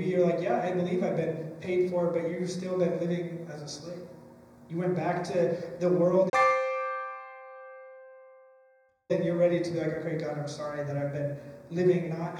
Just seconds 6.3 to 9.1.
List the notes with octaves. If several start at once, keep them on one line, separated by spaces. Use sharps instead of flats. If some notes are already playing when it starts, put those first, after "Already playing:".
C5 G5 D6 A6 C7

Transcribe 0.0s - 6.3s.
you're like, yeah, I believe I've been paid for, but you've still been living as a slave. You went back to the world